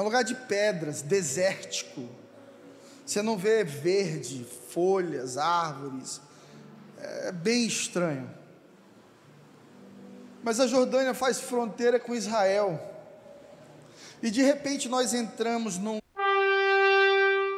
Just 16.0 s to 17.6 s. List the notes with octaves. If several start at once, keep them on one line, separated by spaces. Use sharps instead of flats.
G4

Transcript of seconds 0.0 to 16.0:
um lugar de pedras, desértico. Você não vê verde, folhas, árvores. É bem estranho. Mas a Jordânia faz fronteira com Israel. E de repente nós entramos num